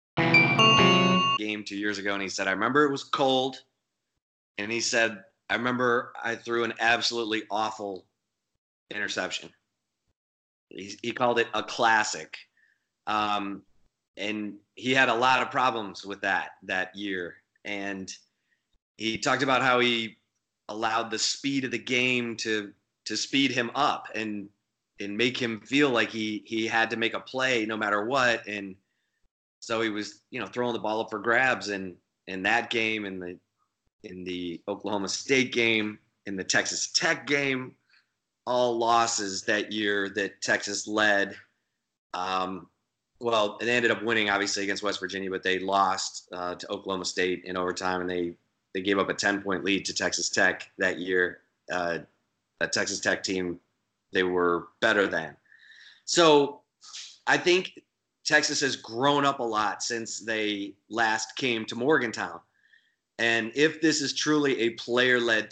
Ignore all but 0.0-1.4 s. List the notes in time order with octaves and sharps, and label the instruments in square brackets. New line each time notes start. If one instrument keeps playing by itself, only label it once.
[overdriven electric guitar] C#2 B2 [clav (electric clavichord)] E3
[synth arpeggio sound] D7
[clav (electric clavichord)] A3 [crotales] C#6 F7
[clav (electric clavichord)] C3 F3 G#3 [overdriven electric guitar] F#3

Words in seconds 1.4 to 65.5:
game two years ago, and he said, "I remember it was cold." And he said, I remember I threw an absolutely awful interception. He, he called it a classic. Um, and he had a lot of problems with that that year. And he talked about how he allowed the speed of the game to to speed him up and and make him feel like he he had to make a play no matter what. And So he was, you know, throwing the ball up for grabs and in that game, and the in the Oklahoma State game, in the Texas Tech game, all losses that year that Texas led. Um, well, they ended up winning obviously against West Virginia, but they lost uh, to Oklahoma State in overtime, and they they gave up a ten point lead to Texas Tech that year. Uh, that Texas Tech team, they were better than. So, I think Texas has grown up a lot since they last came to Morgantown. And if this is truly a player led